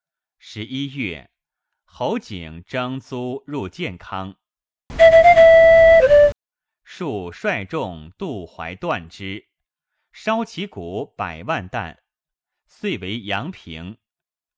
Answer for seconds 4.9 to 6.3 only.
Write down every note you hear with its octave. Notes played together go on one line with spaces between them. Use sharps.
E5
E5
F5
E5
C5
D5